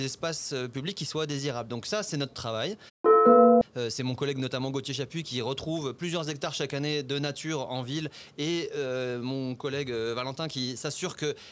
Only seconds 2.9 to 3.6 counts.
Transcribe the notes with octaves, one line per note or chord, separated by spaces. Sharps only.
F4 A4
A#3 B4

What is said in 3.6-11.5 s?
Euh, c'est mon collègue, notamment Gauthier Chapuis, qui retrouve plusieurs hectares chaque année de nature en ville et euh, mon collègue Valentin qui s'assure que